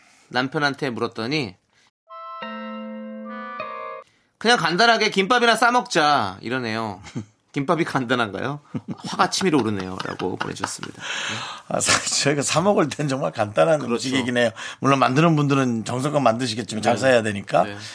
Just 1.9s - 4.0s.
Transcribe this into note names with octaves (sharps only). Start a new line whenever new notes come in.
E5 C6
A3 C5 A#5
B3 D6
A#4 C5 C#5 D#5